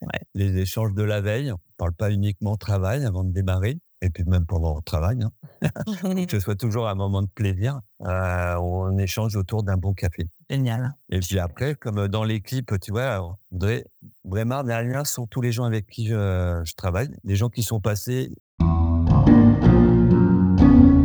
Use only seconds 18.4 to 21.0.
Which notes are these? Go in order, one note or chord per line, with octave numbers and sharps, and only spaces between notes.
E2
G#1 C#2
G#1 A#3 D4
B1 A#2 D3 F3
F#2
F1 D#2 B3 C#4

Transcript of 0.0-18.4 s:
Les échanges de la veille, on ne parle pas uniquement travail avant de démarrer et puis même pendant le travail, hein. que ce soit toujours un moment de plaisir, euh, on échange autour d'un bon café. Génial. Et puis après, comme dans l'équipe, tu vois, vraiment derrière sont tous les gens avec qui je, travaille, les gens qui sont passés,